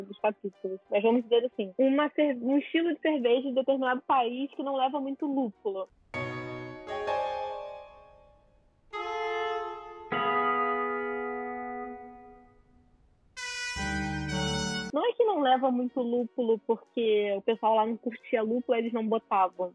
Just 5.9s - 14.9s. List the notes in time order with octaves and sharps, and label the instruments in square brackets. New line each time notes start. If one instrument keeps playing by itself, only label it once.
[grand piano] B2 D#4 C#5 C#7
G#4 C#5 D#5 G5
C5 D5 D#5 G#5 A5 C#6
[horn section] F4 G#4 A4
[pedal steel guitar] B3 G#4 F5 B5
[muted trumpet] B4
[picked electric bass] D2 D3 G3 [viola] D#4 G5
[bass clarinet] F#3 [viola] A3 [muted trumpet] F#5